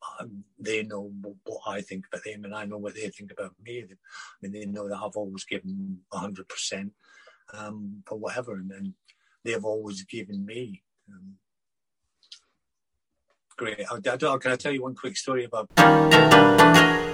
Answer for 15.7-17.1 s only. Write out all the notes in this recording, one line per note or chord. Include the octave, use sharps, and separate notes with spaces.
D#3 G3 A#3 C#4 D#4 F4
B2 D#3 A3 A#4 E5 A#5
B2 G3 A#3 D4 B4
E3 A3 D4 B4
F#4 G#4 A#4 C#5 D#5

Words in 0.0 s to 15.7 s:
um they know what I think about them, and I know what they think about me. I mean, they know that I've always given hundred percent um, for whatever, and, and they've always given me. Um, great. I, I, can I tell you one quick story about?